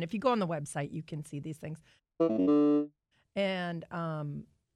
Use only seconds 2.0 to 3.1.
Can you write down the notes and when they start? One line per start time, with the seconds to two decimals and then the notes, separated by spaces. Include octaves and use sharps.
2.20 E3
2.29 A2
2.38 F#2
2.47 D3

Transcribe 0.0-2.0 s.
If you go on the website, you can see these things,